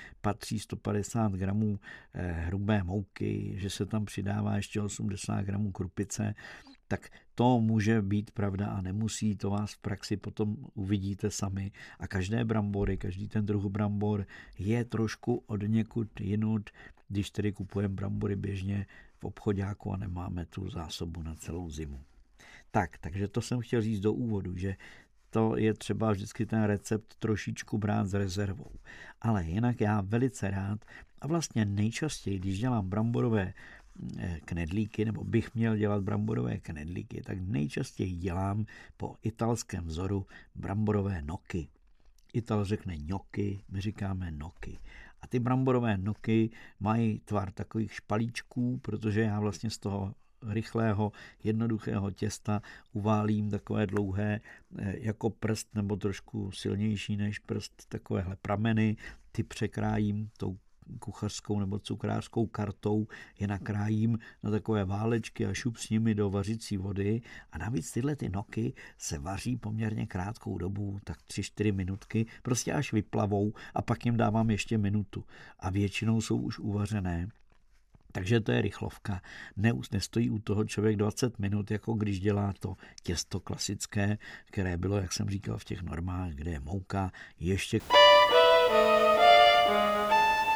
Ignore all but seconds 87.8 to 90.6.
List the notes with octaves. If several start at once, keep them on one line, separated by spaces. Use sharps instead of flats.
D5 B5
B4 E5
A3 D#5
D5 F5
G#3
A5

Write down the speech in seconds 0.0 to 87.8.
patří 150 gramů eh, hrubé mouky, že se tam přidává ještě 80 gramů krupice, tak to může být pravda a nemusí, to vás v praxi potom uvidíte sami. A každé brambory, každý ten druh brambor je trošku od někud jinut, když tedy kupujeme brambory běžně v obchodáku a nemáme tu zásobu na celou zimu. Tak, takže to jsem chtěl říct do úvodu, že to je třeba vždycky ten recept trošičku brát s rezervou. Ale jinak já velice rád a vlastně nejčastěji, když dělám bramborové eh, knedlíky, nebo bych měl dělat bramborové knedlíky, tak nejčastěji dělám po italském vzoru bramborové noky. Ital řekne ňoky, my říkáme noky. A ty bramborové noky mají tvar takových špalíčků, protože já vlastně z toho rychlého, jednoduchého těsta uválím takové dlouhé eh, jako prst nebo trošku silnější než prst takovéhle prameny, ty překrájím tou kuchařskou nebo cukrářskou kartou je nakrájím na takové válečky a šup s nimi do vařící vody. A navíc tyhle ty noky se vaří poměrně krátkou dobu, tak 3-4 minutky, prostě až vyplavou a pak jim dávám ještě minutu. A většinou jsou už uvařené takže to je rychlovka. Ne, nestojí u toho člověk 20 minut, jako když dělá to těsto klasické, které bylo, jak jsem říkal, v těch normách, kde je mouka, ještě